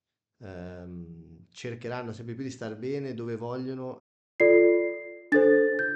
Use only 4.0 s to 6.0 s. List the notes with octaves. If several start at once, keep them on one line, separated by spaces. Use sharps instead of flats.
F4 A4 D5 C7
D4 A4 C5 A6
G6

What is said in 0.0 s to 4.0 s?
ehm, cercheranno sempre più di star bene dove vogliono.